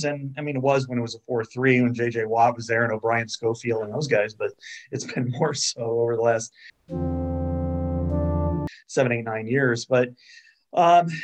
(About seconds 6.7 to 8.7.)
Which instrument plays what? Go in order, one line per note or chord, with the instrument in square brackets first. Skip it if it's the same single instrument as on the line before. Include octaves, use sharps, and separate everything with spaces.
[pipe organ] E2 D3 F3 C4
D4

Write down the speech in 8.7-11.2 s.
seven, eight, nine years. But um,